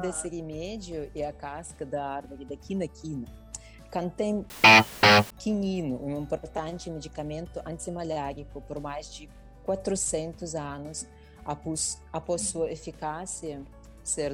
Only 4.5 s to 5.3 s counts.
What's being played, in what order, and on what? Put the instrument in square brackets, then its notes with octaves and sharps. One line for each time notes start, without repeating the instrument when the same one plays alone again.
[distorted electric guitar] A2
G#2